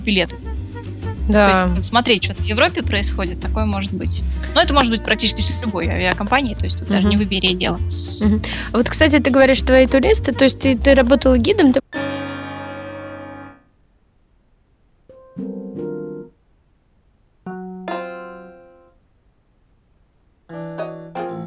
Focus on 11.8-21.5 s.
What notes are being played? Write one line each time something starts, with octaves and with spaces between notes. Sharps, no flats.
G1 C#4 D#4 A6
C5
F#3 G3 B3 C4 A4 A#4
D#3 D4 F4 F#4 A#4
F#3
C4 F4
E3 D4
F#4 C#5 D#5
F3 A#3 C4 F4 G#4
A1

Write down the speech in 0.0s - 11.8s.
билеты. Да. То есть, смотреть, что в Европе происходит, такое может быть. Но это может быть практически с любой авиакомпанией, то есть тут угу. даже не выбери дело. А вот, кстати, ты говоришь, твои туристы, то есть ты, ты работала гидом, ты